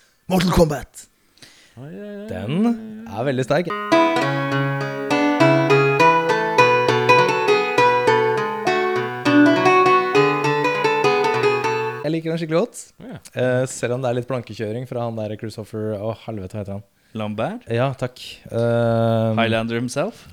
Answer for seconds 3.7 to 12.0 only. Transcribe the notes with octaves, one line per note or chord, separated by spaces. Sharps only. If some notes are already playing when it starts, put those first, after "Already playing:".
Already playing: G#3
B3 E4
B3
C#3 C#4
C#3
G#3
B3 D4
C#3 E4
C#3 G#4
E3 B4
A3 A4
B2 B4
B2 A4
B4
F#3
A4
B3 G#4
B2 B4
B2 A4
G#3
A3 F#4
B2
B2 D4
E4
F#3
F#4
B3 F#4
D3 G#4
D3 A4
B4
G#3
A4
B3 G#4
A4
B2
G#4
B2 A4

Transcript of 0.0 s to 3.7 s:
Mortal Kombat. Den er veldig sterk.